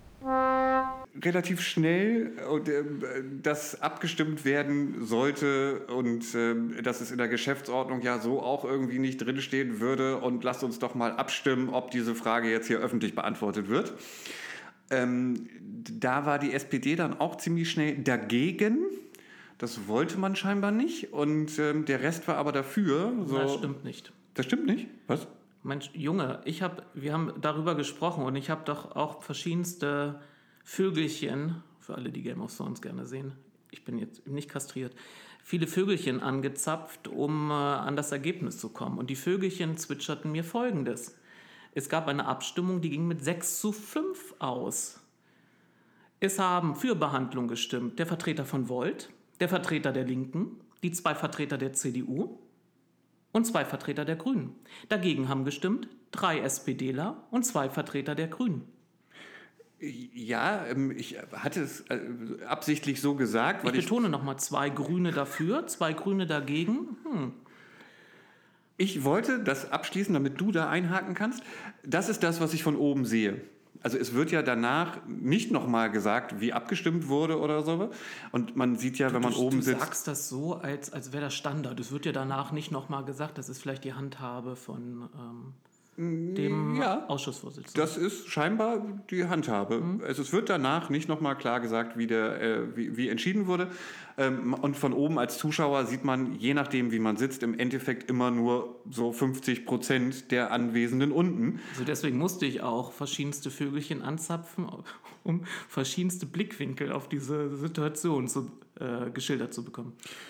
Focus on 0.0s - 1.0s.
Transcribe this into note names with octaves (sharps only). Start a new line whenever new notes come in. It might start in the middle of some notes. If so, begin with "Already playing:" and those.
C4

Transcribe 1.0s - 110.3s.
relativ schnell, und, äh, das abgestimmt werden sollte und äh, dass es in der Geschäftsordnung ja so auch irgendwie nicht drinstehen würde. Und lasst uns doch mal abstimmen, ob diese Frage jetzt hier öffentlich beantwortet wird. Ähm, da war die SPD dann auch ziemlich schnell dagegen. Das wollte man scheinbar nicht und ähm, der Rest war aber dafür. So. Das stimmt nicht. Das stimmt nicht? Was? Mensch, Junge, ich hab, wir haben darüber gesprochen und ich habe doch auch verschiedenste Vögelchen, für alle, die Game of Thrones gerne sehen, ich bin jetzt nicht kastriert, viele Vögelchen angezapft, um äh, an das Ergebnis zu kommen. Und die Vögelchen zwitscherten mir folgendes. Es gab eine Abstimmung, die ging mit 6 zu 5 aus. Es haben für Behandlung gestimmt der Vertreter von Volt, der Vertreter der Linken, die zwei Vertreter der CDU und zwei Vertreter der Grünen. Dagegen haben gestimmt drei SPDler und zwei Vertreter der Grünen. Ja, ähm, ich hatte es äh, absichtlich so gesagt, Ich betone nochmal, zwei Grüne dafür, zwei Grüne dagegen. Hm. Ich wollte das abschließen, damit du da einhaken kannst. Das ist das, was ich von oben sehe. Also es wird ja danach nicht nochmal gesagt, wie abgestimmt wurde oder so. Und man sieht ja, wenn man du, oben du sitzt. sagst das so, als, als wäre das Standard. Es wird ja danach nicht nochmal gesagt, das ist vielleicht die Handhabe von ähm, dem ja. Ausschussvorsitzenden. Das ist scheinbar die Handhabe. Also es wird danach nicht nochmal klar gesagt, wie, der, äh, wie, wie entschieden wurde. Ähm, und von oben als Zuschauer sieht man, je nachdem, wie man sitzt, im Endeffekt immer nur so 50 Prozent der Anwesenden unten. Also deswegen musste ich auch verschiedenste Vögelchen anzapfen, um verschiedenste Blickwinkel auf diese Situation zu, äh, geschildert zu bekommen.